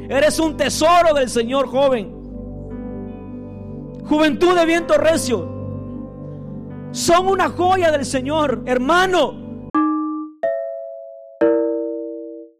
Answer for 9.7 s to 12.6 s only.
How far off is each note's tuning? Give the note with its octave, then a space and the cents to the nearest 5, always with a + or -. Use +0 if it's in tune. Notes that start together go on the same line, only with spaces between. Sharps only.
D#4 -15 D6 +0
C#5 -5 E5 +15
E4 +0 A#4 +0 D5 +0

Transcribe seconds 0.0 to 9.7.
Eres un tesoro del Señor, joven. Juventud de viento recio. Son una joya del Señor, hermano